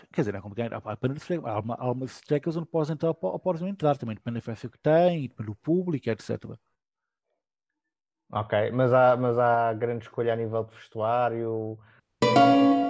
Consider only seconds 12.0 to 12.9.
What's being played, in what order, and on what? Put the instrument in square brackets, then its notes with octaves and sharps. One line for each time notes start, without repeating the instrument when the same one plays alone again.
[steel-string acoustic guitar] B4 D5
[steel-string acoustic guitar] C#4 [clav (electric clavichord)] F5